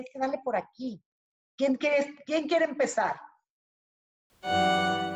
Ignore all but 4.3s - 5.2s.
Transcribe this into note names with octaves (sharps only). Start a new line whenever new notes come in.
F#2 E3 G3 F#5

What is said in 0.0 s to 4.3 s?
Es que dale por aquí. ¿Quién quiere, ¿Quién quiere empezar?